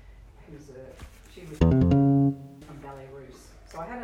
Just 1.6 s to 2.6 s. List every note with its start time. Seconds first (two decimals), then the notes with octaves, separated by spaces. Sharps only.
1.61 E2
1.71 C3
1.81 F2
1.91 C#3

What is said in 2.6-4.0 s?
from Ballet Russe. So I had